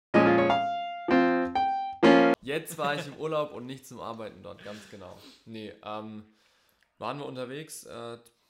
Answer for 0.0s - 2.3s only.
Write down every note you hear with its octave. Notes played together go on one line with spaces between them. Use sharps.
A#2 F3 G#3 C#4 D#5
F4
C#5
F5
F3 C4 F4
G5
F3 A#3 C#4 F4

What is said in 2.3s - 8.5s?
Jetzt war ich im Urlaub und nicht zum Arbeiten dort, ganz genau. Nee, ähm, waren wir unterwegs, äh,